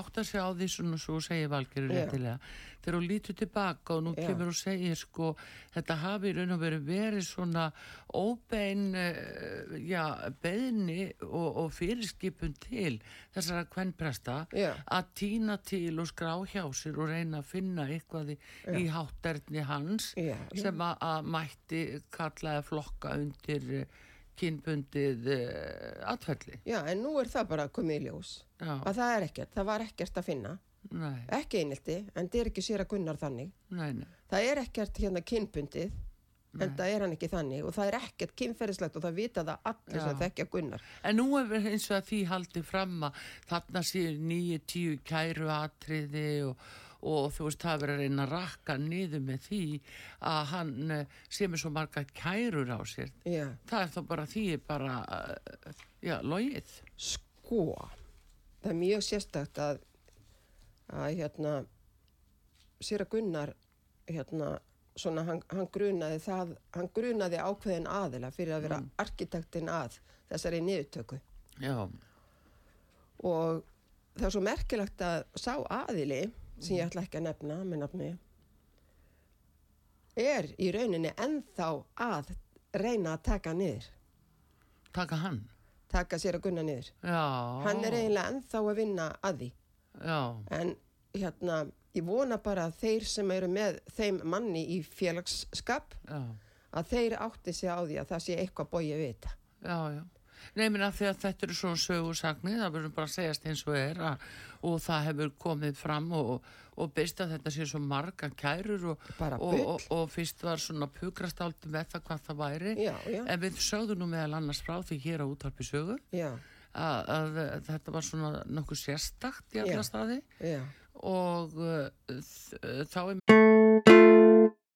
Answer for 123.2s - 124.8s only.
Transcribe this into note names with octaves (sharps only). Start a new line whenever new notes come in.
A3
A3 F4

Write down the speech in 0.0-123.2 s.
átta sig á því svona svo segir Valgerður Já. réttilega þegar hún lítur tilbaka og nú Já. kemur og segir sko, þetta hafi raun og verið verið svona óbein uh, já, beðni og, og fyrirskipun til þessara kvennpresta að týna til og skrá hjá sér og reyna að finna eitthvað í, í hátterni hans Já, sem að, mætti kallaði flokka undir uh, kynbundið uh, atferli. já, en nú er það bara komið í ljós. Já, að það er ekkert, það var ekkert að finna nei, ekki einelti, en það er ekki sér að gunnar þannig nei, nei. það er ekkert hérna kynbundið en það er hann ekki þannig og það er ekkert kynferðislegt og það vita það allir sem þekkja gunnar En nú er eins og að því haldið fram að þarna séu nýju, tíu kæru atriði og, og þú veist, það er verið að rakka niður með því að hann eh, sé með svo marga kærur á sér. já, Það er þá bara því er bara, eh, já, logið. sko það er mjög sérstakt að að hérna sér að gunnar hérna svona hann, hann grunaði það hann grunaði ákveðin aðila fyrir að vera arkitektin að þessari niðurtöku. Já, og það er svo merkilegt að sá aðili sem ég ætla ekki að nefna með nafni er í rauninni ennþá að reyna að taka niður. Taka hann. taka sér að gunna niður. Já. hann er eiginlega ennþá að vinna að því Já, en hérna ég vona bara að þeir sem eru með þeim manni í félagsskap já. að þeir átti sig á því að það sé eitthvað bóið við þetta Já, já. Nei, minna því að þetta eru svona sögursagnir, það verður bara að segjast eins og er að, og það hefur komið fram og, og beist að þetta sé svo marga kærur og, og, og, fyrst var svona pukrast með það hvað það væri. Já. En við sögðum nú meðal annars frá því hér á útvarpi sögu já, að, að, þetta var svona nokkuð sérstakt í alla Já. staði. já, og uh, þá er